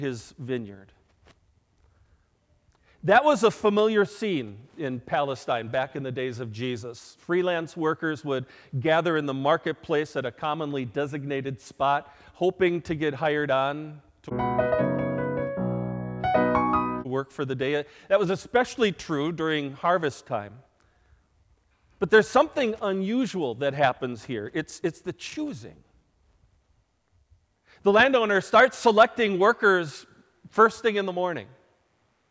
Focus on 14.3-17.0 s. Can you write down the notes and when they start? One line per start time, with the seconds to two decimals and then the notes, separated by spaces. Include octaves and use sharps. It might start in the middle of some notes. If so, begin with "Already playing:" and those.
Already playing: C#2 B2 B3
14.39 F#5 B5
14.59 B4 D#5
14.72 D#5
14.78 F#2 C#3 B3 D#4 C#5
14.99 C#5
15.18 B4
15.37 C#5
15.57 B1 B2 F#3
16.24 F#5
16.34 B1 B2 B3 D#4 B4 D#5
16.55 G#5 C#6
16.73 B5 D#6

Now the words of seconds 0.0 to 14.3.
his vineyard. That was a familiar scene in Palestine back in the days of Jesus. Freelance workers would gather in the marketplace at a commonly designated spot, hoping to get hired on to